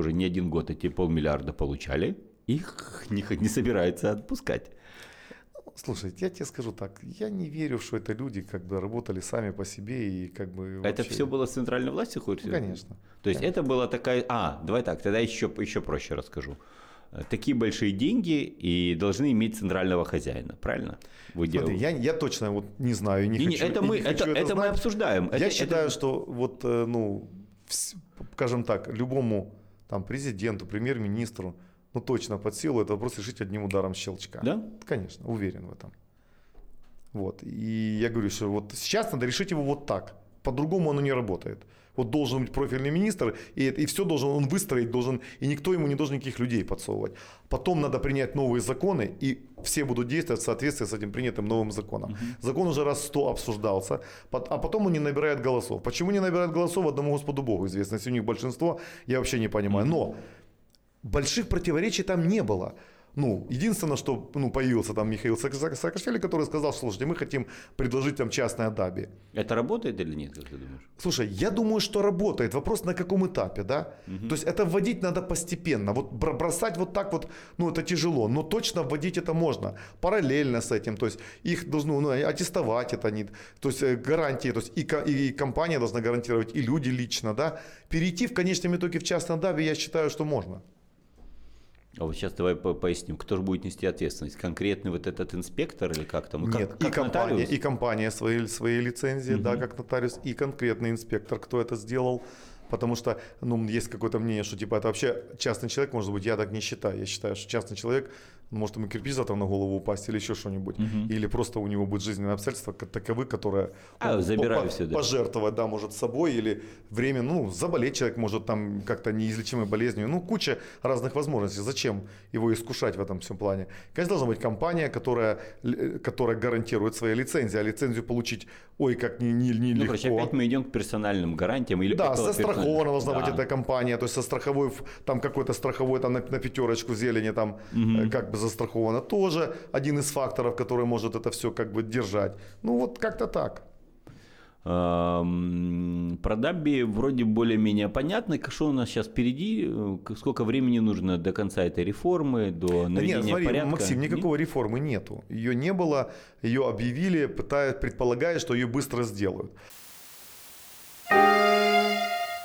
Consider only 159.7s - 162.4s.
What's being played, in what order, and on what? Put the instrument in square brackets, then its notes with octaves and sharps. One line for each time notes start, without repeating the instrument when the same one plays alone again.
[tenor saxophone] G#3 [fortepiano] G4 G5 [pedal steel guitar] D#5 [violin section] F5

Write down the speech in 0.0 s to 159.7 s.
уже не один год эти полмиллиарда получали, их не, не собираются отпускать. Слушай, я тебе скажу так, я не верю, что это люди как бы работали сами по себе и как бы... Вообще... Это все было с центральной власти хоть? Ну, конечно. То есть конечно. это была такая... А, давай так, тогда еще, еще проще расскажу. Такие большие деньги и должны иметь центрального хозяина, правильно? Вы Смотри, я, я точно вот не знаю, не, не хочу. Это мы, не это, это, это мы обсуждаем. Я это, считаю, это... что вот, э, ну, скажем так, любому там президенту, премьер-министру, ну точно под силу этот вопрос решить одним ударом щелчка. Да? Конечно, уверен в этом. Вот. И я говорю, что вот сейчас надо решить его вот так. По-другому оно не работает. Вот должен быть профильный министр, и, и все должен он выстроить, должен, и никто ему не должен никаких людей подсовывать. Потом надо принять новые законы, и все будут действовать в соответствии с этим принятым новым законом. Угу. Закон уже раз сто обсуждался, а потом он не набирает голосов. Почему не набирает голосов, одному Господу Богу известно. Если у них большинство, я вообще не понимаю. Но больших противоречий там не было. Ну, единственное, что ну, появился там Михаил Саакашвили, который сказал, слушайте, мы хотим предложить там частное даби. Это работает или нет, как ты думаешь? Слушай, я думаю, что работает. Вопрос на каком этапе, да? Угу. То есть это вводить надо постепенно. Вот бросать вот так вот, ну это тяжело, но точно вводить это можно. Параллельно с этим. То есть их должны ну, аттестовать это, не, то есть э, гарантии, то есть и, и компания должна гарантировать, и люди лично, да? Перейти в конечном итоге в частное даби, я считаю, что можно. А вот сейчас давай поясним, кто же будет нести ответственность? Конкретный вот этот инспектор или как там? Нет, как, как и, компания, и компания своей, своей лицензии, угу. да, как нотариус, и конкретный инспектор, кто это сделал. Потому что ну, есть какое-то мнение, что типа это вообще частный человек, может быть, я так не считаю. Я считаю, что частный человек может ему кирпич завтра на голову упасть или еще что-нибудь. Угу. Или просто у него будет жизненные обстоятельства таковы, которые а, забираю по- сюда. пожертвовать, да, может, собой или время, ну, заболеть человек может там как-то неизлечимой болезнью. Ну, куча разных возможностей. Зачем его искушать в этом всем плане? Конечно, должна быть компания, которая, которая гарантирует свои лицензии, а лицензию получить, ой, как не, не, не ну, легко. Короче, опять мы идем к персональным гарантиям. Или да, застрахована должна да. быть эта компания, то есть со страховой, там какой-то страховой там на, на пятерочку зелени там угу. как бы застраховано тоже один из факторов, который может это все как бы держать. Ну вот как-то так. Про Дабби вроде более-менее понятно. Что у нас сейчас впереди? Сколько времени нужно до конца этой реформы, до наведения да нет, смотри, порядка? Максим, никакой нет? реформы нету. Ее не было, ее объявили, пытаясь, предполагая, что ее быстро сделают.